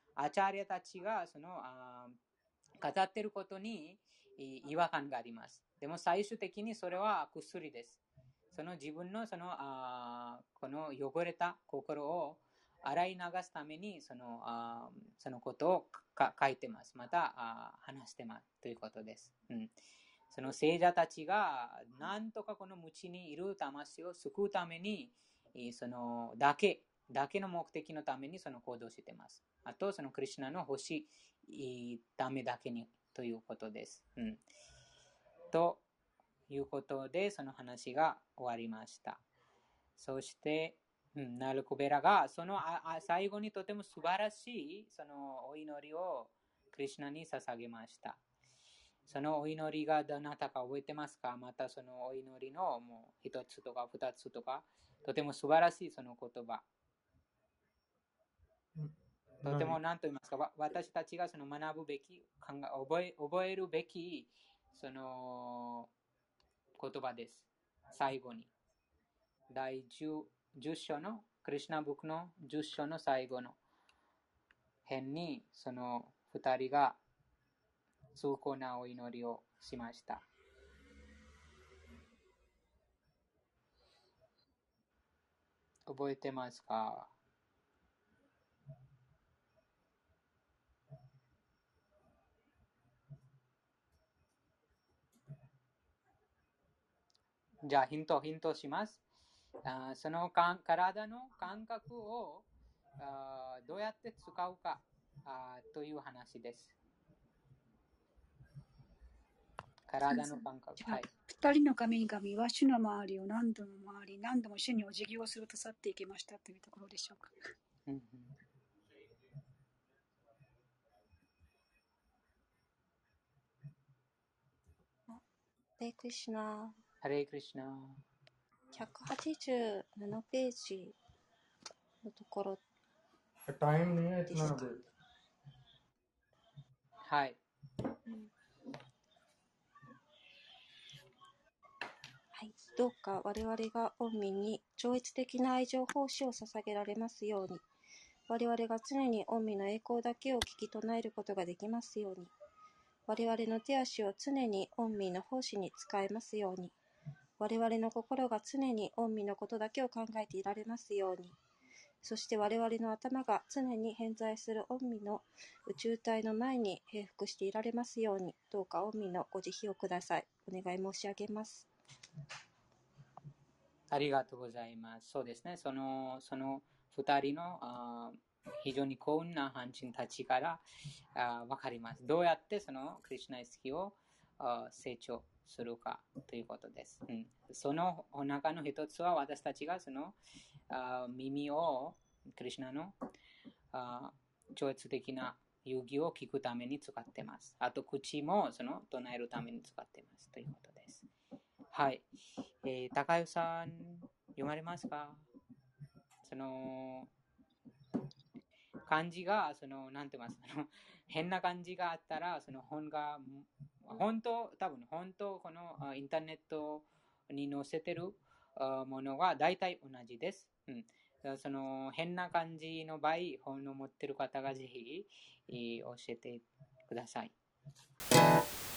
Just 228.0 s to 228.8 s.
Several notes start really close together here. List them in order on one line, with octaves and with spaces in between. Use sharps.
B2 E3 D3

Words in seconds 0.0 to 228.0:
アチャーリアたちがそのあ語ってることに違和感があります。でも最終的にそれは薬です。その自分のそのあこの汚れた心を洗い流すためにそのあそのことを書いてます。またあ話してますということです。うん、その聖者たちがなんとかこの無知にいる魂を救うためにそのだけだけの目的のためにその行動してます。あとそのクリュナの欲しいためだけにということです。うん、ということでその話が終わりました。そして、うん、ナルコベラがそのあ最後にとても素晴らしいそのお祈りをクリュナに捧げました。そのお祈りがどなたか覚えてますか？またそのお祈りのもう一つとか二つとかとても素晴らしいその言葉。とても何と言いますか私たちがその学ぶべき考え覚え覚えるべきその言葉です。最後に。第 10, 章のクリュナブックの10章の最後の 辺にその二人が崇高なお祈りをしました。覚えてますか？じゃあヒント、ヒントします。あーそのか体の感覚をあーどうやって使うかあーという話です。体の感覚。はい。二人の神々は主の周りを何度も回り、何度も主にお辞儀をすると去っていきましたというところでしょうか。うんうんレイクリシュナハレイクリシナ 187ページ のところタイムね、なので。はい、はい。どうか我々が本民に超越的な愛情奉仕を捧げられますように。我々が常に御民の栄光だけを聞き唱えることができますように。我々の手足を常に御民の奉仕に使えますように。我々の心が常に御身のことだけを考えていられますように、そして我々の頭が常に偏在する御身の宇宙体の前に平服していられますように、どうか御身のご慈悲をください。お願い申し上げます。ありがとうございます。そうですね。その、その二人のあ非常に幸運な半人たちからあ分かります。どうやってそのクリュナ意識をあ成長するかということです。うん、その中の一つは私たちがそのあ耳をクリュナのあ超越的な遊戯を聞くために使ってます。あと口もその唱えるために使ってますということです。はい。えー、高代さん、読まれますか？その、漢字が、その、なんて言いますか、変な漢字があったら、その本が、本当、多分本当、このインターネットに載せてるものが大体同じです。うん、その変な漢字の場合、本を持ってる方がぜひ教えてください。